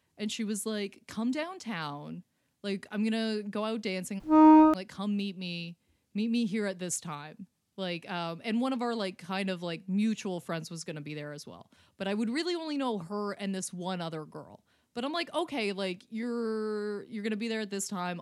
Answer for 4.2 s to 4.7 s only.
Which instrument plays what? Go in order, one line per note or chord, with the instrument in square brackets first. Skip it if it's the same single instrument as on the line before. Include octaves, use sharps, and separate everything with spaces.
[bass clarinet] D#4